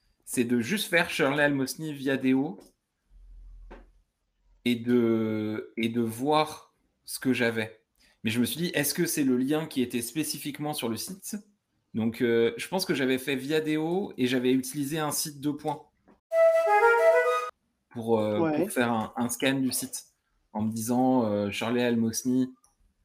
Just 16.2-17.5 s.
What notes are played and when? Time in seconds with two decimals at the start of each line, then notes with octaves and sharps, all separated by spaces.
16.33 E5
16.53 E5
16.67 G#4
16.81 A#4
16.98 E5
17.12 B4
17.27 D#6